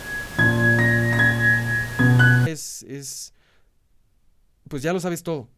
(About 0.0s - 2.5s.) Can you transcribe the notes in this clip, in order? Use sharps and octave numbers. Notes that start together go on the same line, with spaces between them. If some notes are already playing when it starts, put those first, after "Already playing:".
Already playing: G#6
A#2 F3 G#6
A#6
A#6
G#6
B2 G#6
F#6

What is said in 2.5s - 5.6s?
es, es, pues ya lo sabes todo,